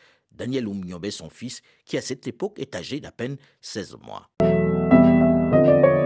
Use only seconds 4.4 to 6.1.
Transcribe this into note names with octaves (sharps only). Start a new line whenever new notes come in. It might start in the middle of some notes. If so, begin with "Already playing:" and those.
Already playing: E2 B2 F#3 A3 E5
E2 B2 G3 E5
E5
F2 D3 F3 D#5
D5
C#5